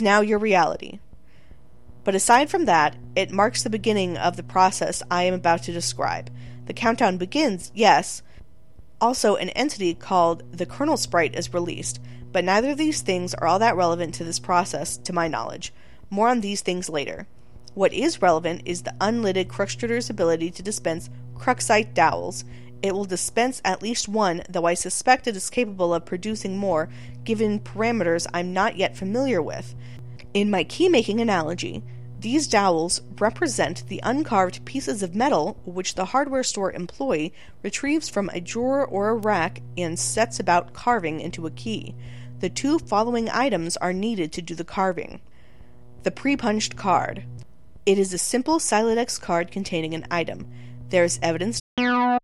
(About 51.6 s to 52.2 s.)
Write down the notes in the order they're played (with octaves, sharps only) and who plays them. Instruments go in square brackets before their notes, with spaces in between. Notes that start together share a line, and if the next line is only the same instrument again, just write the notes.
[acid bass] B3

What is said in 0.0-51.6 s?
now your reality. But aside from that, it marks the beginning of the process I am about to describe. The countdown begins, yes. Also, an entity called the kernel sprite is released, but neither of these things are all that relevant to this process, to my knowledge. More on these things later. What is relevant is the unlidded Cruxtruder's ability to dispense Cruxite dowels. It will dispense at least one, though I suspect it is capable of producing more, given parameters I'm not yet familiar with. In my key making analogy, these dowels represent the uncarved pieces of metal which the hardware store employee retrieves from a drawer or a rack and sets about carving into a key. The two following items are needed to do the carving. The pre punched card. It is a simple Sylladex card containing an item. There is evidence